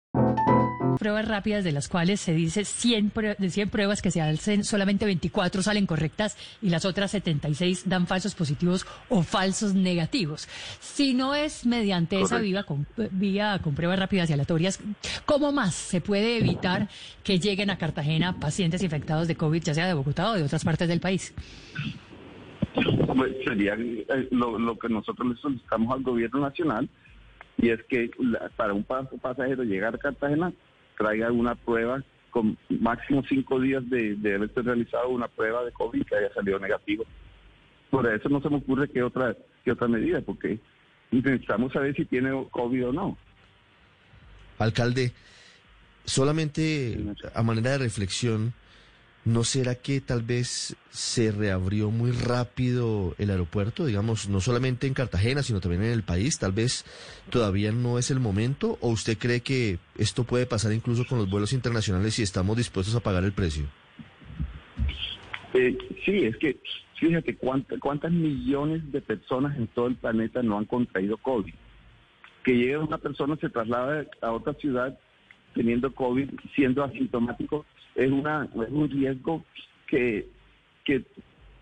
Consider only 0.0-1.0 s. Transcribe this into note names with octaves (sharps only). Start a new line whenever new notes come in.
E2 B2 A3 C4
A5
E2 B2 A3 C4 B5
C3 F3